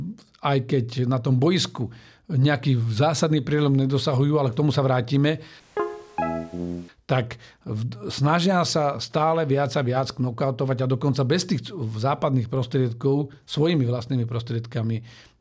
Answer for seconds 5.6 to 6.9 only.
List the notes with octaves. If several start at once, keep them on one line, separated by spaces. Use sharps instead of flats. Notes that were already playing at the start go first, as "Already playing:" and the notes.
F4 G#4
E2 E5 G#5
F2